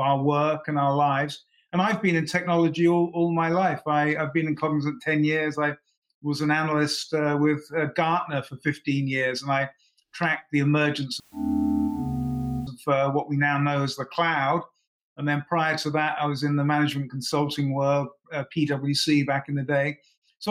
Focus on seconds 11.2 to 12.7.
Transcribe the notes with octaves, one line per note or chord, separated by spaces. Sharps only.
E2 A3 C4 D4
D2 C#3 B3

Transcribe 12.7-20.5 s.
of uh, what we now know as the cloud. And then prior to that, I was in the management consulting world, uh, PwC back in the day. So